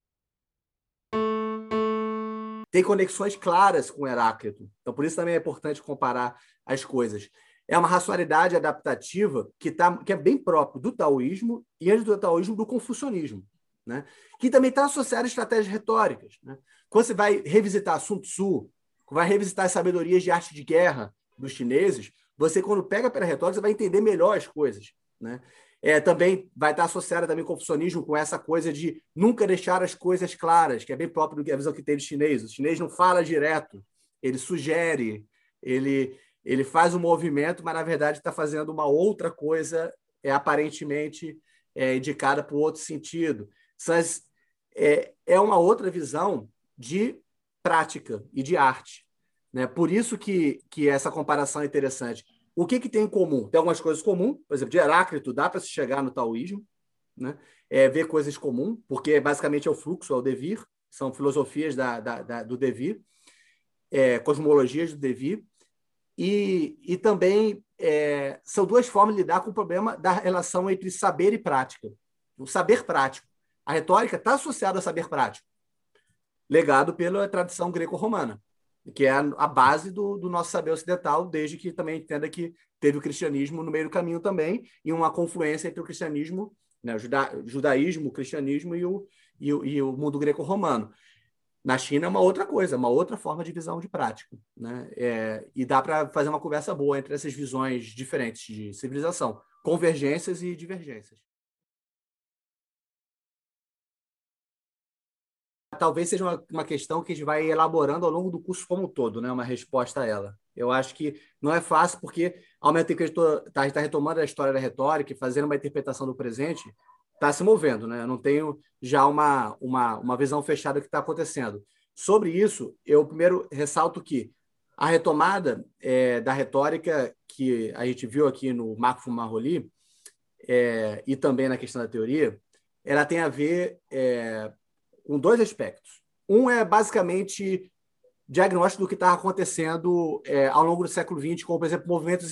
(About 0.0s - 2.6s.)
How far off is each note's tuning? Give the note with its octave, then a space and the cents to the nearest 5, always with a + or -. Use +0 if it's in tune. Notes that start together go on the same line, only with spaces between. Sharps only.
A3 -10
A3 -10